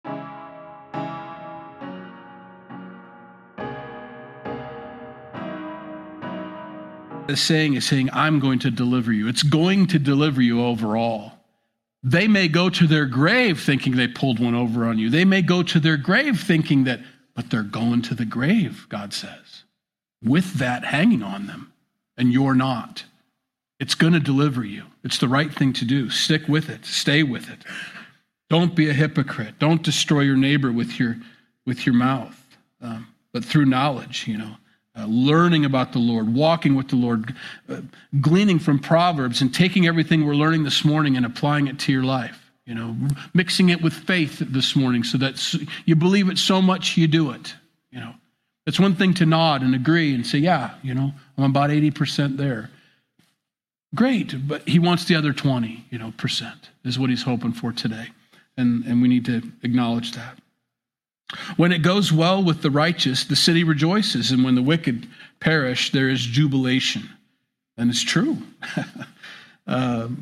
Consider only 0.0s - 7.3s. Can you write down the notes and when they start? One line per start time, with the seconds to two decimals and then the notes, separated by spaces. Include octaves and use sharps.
0.04 C#3 E3 G#3 C#4 E4
0.94 C#3 E3 G#3 C#4 E4
1.81 A#2 F#3 C#4
2.70 A#2 F#3 C#4
3.58 C#2 B2 A#3 C#4 G#4
4.45 C#2 B2 A#3 C#4 G#4
5.34 G#2 D#3 F#3 B3 E4
6.21 G#2 D#3 F#3 B3 E4
7.10 C#3 E3 A#3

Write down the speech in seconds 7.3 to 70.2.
is saying is saying, I'm going to deliver you. It's going to deliver you overall. They may go to their grave thinking they pulled one over on you. They may go to their grave thinking that, but they're going to the grave, God says, with that hanging on them, and you're not. It's going to deliver you. It's the right thing to do. Stick with it, stay with it. Don't be a hypocrite. Don't destroy your neighbor with your, with your mouth um, but through knowledge, you know, uh, learning about the Lord, walking with the Lord, uh, gleaning from Proverbs and taking everything we're learning this morning and applying it to your life. You know, mixing it with faith this morning so that you believe it so much you do it. You know, it's one thing to nod and agree and say, yeah, you know, I'm about 80% there. Great, but he wants the other 20, you know, percent is what he's hoping for today. And, and we need to acknowledge that. When it goes well with the righteous, the city rejoices, and when the wicked perish, there is jubilation. And it's true. uh,